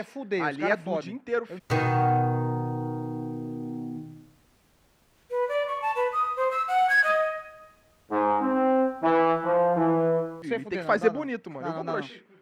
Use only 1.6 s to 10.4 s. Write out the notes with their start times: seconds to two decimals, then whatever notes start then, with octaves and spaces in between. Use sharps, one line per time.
1.70 B2 D#3
5.31 B4
5.49 D5
5.68 C#6
5.82 A5
5.96 B4
6.13 D#6
6.37 C5
6.51 E6
6.68 F#5
6.89 G#6
7.04 D#5
8.10 G#2
8.41 C4
9.03 E3
9.44 F3
9.76 E3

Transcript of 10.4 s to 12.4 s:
fuder, tem que não, fazer não. bonito, mano. Não, eu não, não.